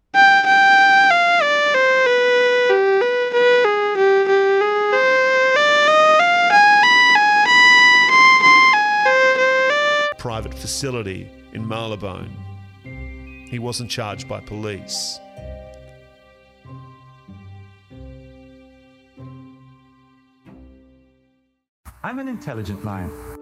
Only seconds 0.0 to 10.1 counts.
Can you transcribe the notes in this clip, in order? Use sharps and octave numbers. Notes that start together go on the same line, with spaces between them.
G5
G5
F5
D5
C5
B4
G4
B4
B4
G#4
G4
G4
G#4
C5
D5
D#5
F5
G#5
B5
G#5
B5
C6
C6
G#5
C5
C5
D5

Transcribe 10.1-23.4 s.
private facility in Marylebone. He wasn't charged by police. I'm an intelligent lion.